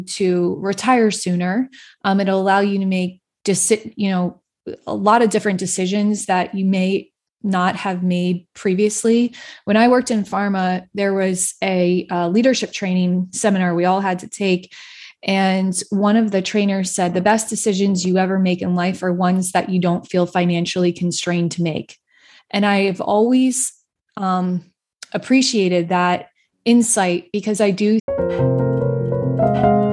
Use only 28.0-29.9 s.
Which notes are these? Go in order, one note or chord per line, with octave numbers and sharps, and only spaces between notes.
C#5
F3 A#4 C5
C3 A#4 C5
A3 A#4 C5
C3 B4 C#5
F3
B4 C#5
C3
E5
G#3 D#5 F5
F#5
G#3 D#5 F5